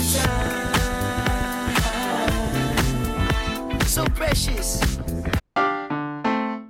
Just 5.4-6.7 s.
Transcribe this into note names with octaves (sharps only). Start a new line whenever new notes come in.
D4 G4 D5 F5
D3
A3 C4